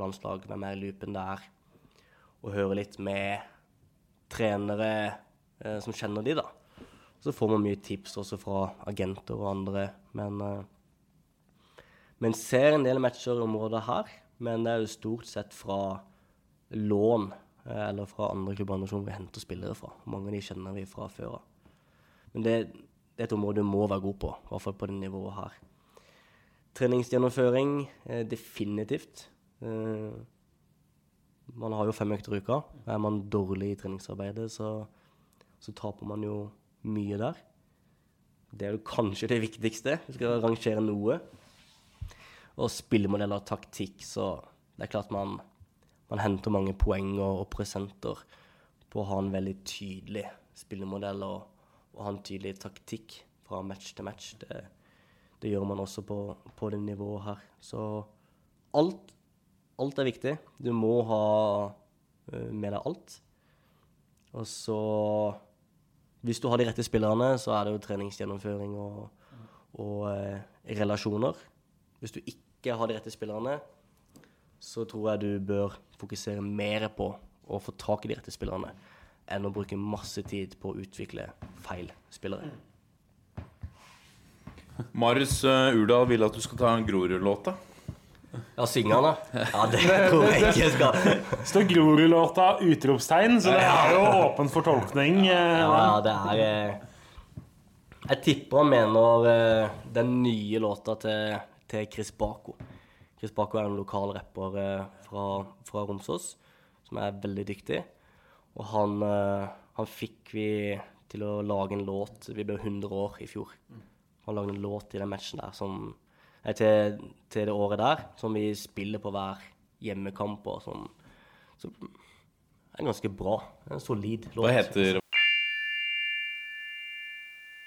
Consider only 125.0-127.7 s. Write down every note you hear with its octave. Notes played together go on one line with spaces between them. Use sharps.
A6 C7 D7 F7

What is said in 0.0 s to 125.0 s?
landslag, hvem er i loopen der. Og høre litt med trenere eh, som kjenner de, da. Så får man mye tips også fra agenter og andre. Men eh, men ser en del matcher i området her. Men det er jo stort sett fra lån eller fra andre klubber som vi henter spillere fra. Mange av de kjenner vi fra før av. Men det, det er et område du må være god på, i hvert fall på det nivået her. Treningsgjennomføring, eh, definitivt. Eh, man har jo fem økter i uka. Er man dårlig i treningsarbeidet, så, så taper man jo mye der. Det er jo kanskje det viktigste. Vi skal rangere noe og spillemodeller og taktikk, så det er klart man, man henter mange poeng og, og prosenter på å ha en veldig tydelig spillemodell og, og ha en tydelig taktikk fra match til match. Det, det gjør man også på, på det nivået her. Så alt, alt er viktig. Du må ha eh, med deg alt. Og så Hvis du har de rette spillerne, så er det jo treningsgjennomføring og, og eh, relasjoner. Hvis du ikke har de rette spillerne, så tror jeg du bør fokusere mer på å få tak i de rette spillerne enn å bruke masse tid på å utvikle feil spillere. Marius eh, Urdal vil at du skal ta en Grorud-låta. Ja, synger den, da? Ja, det tror jeg ikke jeg skal. står Grorud-låta utropstegn, så det er jo åpen for tolkning. eh, Ja, ja, det er eh, Jeg tipper han mener den nye låta til, til Chris Bako. Chris Bako er en lokal rapper eh, fra, fra Romsås som er veldig dyktig. Og han, eh, han fikk vi til å lage en låt Vi ble 100 år i fjor. Han lagde en låt til den matchen der som Nei, til, til det året der, som vi spiller på hver hjemmekamp og sånn. Så det er ganske bra. En solid låt. Hva heter,